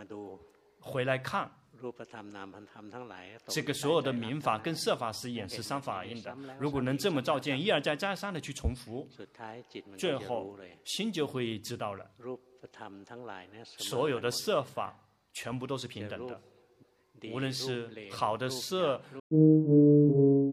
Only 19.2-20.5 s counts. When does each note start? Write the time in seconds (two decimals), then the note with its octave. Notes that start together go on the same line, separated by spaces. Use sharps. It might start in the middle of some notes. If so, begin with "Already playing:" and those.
19.32 D#3
19.66 D3
20.08 C#3